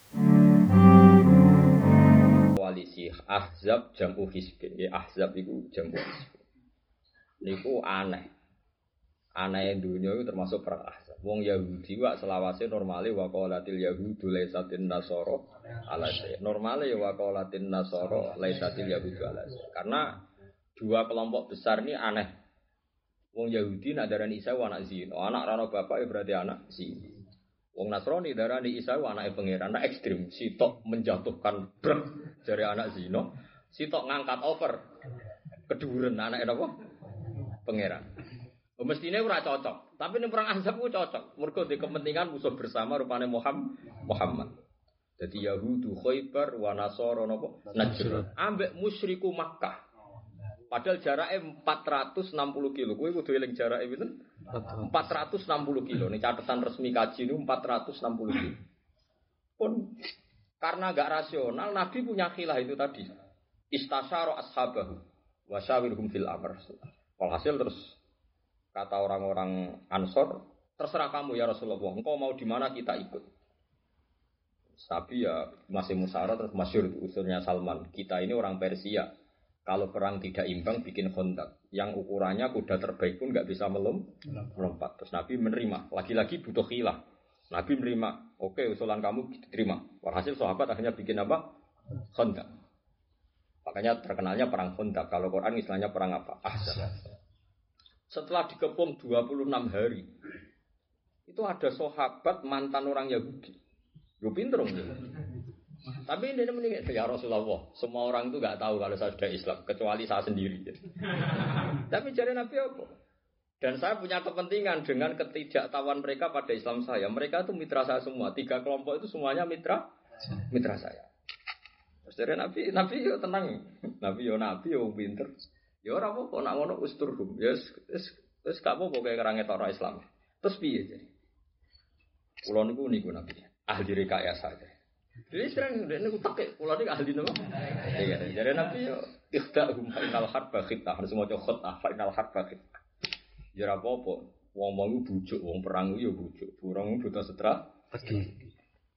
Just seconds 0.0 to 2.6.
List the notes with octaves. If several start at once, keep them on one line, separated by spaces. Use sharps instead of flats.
D3 F#3 A3
G2 F#3 C4 G4
F#2 D3 F#3 C4
G2 D3 A3 C4 D#4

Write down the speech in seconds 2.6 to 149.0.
koalisi. Ahzab jamu hizbin. Ya Ahzab iku jamu hizbin. Niku aneh. Aneh dunia itu termasuk perang Ahzab. Wong Yahudi wa selawase normale wa qalatil yahudu laisatin nasoro ala Normale ya wa qalatin nasoro laisatil yahudu ala Karena dua kelompok besar ini aneh. Wong Yahudi nak darani Isa anak zina. Anak rano bapak ya berarti anak zina. Wong Nasrani darani Isa wa anake pangeran. Anak ekstrim, sitok menjatuhkan brek dari anak zina, sitok ngangkat over keduren anak apa? Pangeran. Oh, mestinya ora cocok, tapi ning perang Ahzab ku cocok. Mergo di kepentingan musuh bersama rupane Muhammad. Muhammad. Jadi Yahudu Khaybar wa Nasara napa? Najran. Ambek musyriku Makkah. Padahal jaraknya 460 kilo. Kowe kudu eling jarake pinten? 460 kilo. Ini catatan resmi kaji ini 460 kilo. Pun karena gak rasional, Nabi punya khilah itu tadi. Istasyara ashabahu wa syawirhum fil amr. Walhasil terus Kata orang-orang Ansor, terserah kamu ya Rasulullah. Engkau mau di mana kita ikut. Tapi ya masih musyawarah terus masyur usulnya Salman. Kita ini orang Persia. Kalau perang tidak imbang bikin kontak. Yang ukurannya kuda terbaik pun nggak bisa melom, melompat. Terus Nabi menerima. Lagi-lagi butuh khilah. Nabi menerima. Oke usulan kamu diterima. Walhasil sahabat akhirnya bikin apa? Kontak. Makanya terkenalnya perang kontak. Kalau Quran istilahnya perang apa? Ahzab. Setelah dikepung 26 hari, itu ada sahabat mantan orang Yahudi. Lu pinter ya. Tapi ini mending ya Rasulullah. Semua orang itu nggak tahu kalau saya sudah Islam, kecuali saya sendiri. Tapi cari Nabi apa? Dan saya punya kepentingan dengan ketidaktahuan mereka pada Islam saya. Mereka itu mitra saya semua. Tiga kelompok itu semuanya mitra mitra saya. Terus dari Nabi, Nabi yo tenang. Nabi yo Nabi yo pinter. Ya ora apa nak ngono wis turhum. Ya wis wis gak apa-apa kaya kerange Islam. Terus piye jadi? Kulo niku niku nabi. Ahli rekayasa saja. Jadi sering dia niku tak kulo niku ahli nopo? Iya, jadi nabi yo ikhda hum final harba khitah harus maca khutah final harba khitah. Ya ora apa-apa. Wong wong bujuk, wong perang yo bujuk. Burung butuh setra.